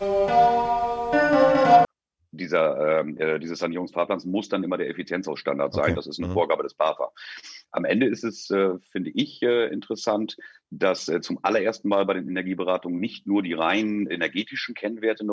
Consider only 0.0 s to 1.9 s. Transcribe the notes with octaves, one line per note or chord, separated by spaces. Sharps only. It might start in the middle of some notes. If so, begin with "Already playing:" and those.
Already playing: G3
A#3
D4
C4
C4
A#3